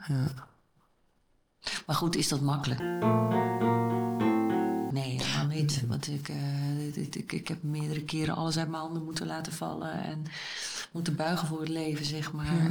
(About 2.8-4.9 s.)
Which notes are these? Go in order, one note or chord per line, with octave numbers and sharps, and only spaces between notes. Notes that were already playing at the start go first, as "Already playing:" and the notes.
Already playing: F3 A#3
A#2 A3
F#3 A#3
A#2 A#3
F#3
A2 C4
F#3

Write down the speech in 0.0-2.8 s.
Ja. Maar goed, is dat makkelijk?